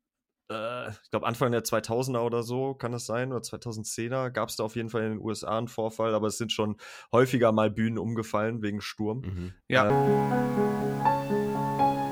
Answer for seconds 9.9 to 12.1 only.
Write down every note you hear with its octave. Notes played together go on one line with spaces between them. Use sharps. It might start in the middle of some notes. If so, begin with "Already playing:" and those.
Already playing: C#3 B3 G#5
G#3
B3
G#3
C#3
G#5
C#4 A5
G#3
C#3
C#4 G#5